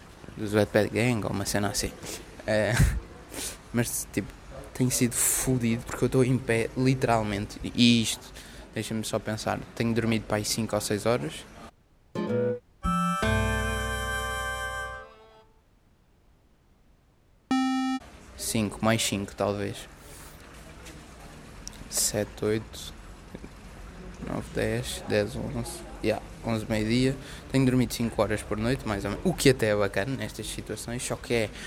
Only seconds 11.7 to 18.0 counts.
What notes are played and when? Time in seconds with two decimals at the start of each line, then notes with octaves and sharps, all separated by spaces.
12.15 F3 G#3 D4
12.27 A#2 G#3 B4
12.84 F3 D4 D5 G5 E6
13.22 B1 G2 A3 C5
17.51 C4